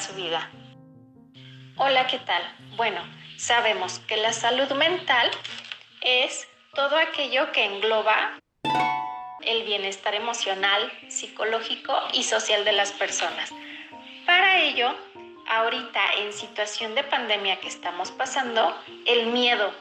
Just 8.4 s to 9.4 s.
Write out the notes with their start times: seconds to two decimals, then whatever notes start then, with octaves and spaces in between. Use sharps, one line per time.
8.65 A5
8.70 B5
8.75 F#5
8.79 C#6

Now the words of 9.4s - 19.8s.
el bienestar emocional, psicológico y social de las personas. Para ello, ahorita en situación de pandemia que estamos pasando, el miedo,